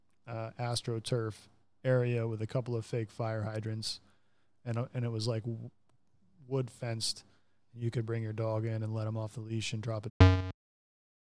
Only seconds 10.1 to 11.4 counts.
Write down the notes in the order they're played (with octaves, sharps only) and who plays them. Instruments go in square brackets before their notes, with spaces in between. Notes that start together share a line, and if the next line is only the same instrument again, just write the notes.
[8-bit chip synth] F#2